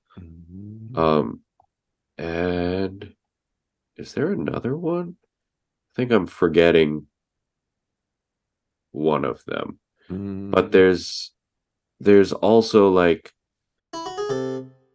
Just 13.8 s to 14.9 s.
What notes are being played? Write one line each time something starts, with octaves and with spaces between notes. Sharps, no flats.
E4
F#4
G#4
C3 A4